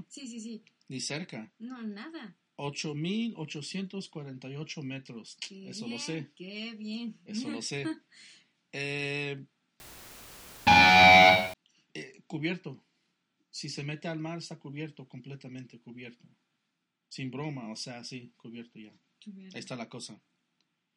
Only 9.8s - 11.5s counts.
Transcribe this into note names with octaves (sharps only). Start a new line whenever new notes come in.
F#5 G#5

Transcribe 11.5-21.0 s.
eh, cubierto. Si se mete al mar, está cubierto, completamente cubierto. Sin broma, o sea, sí, cubierto ya. Ahí está la cosa.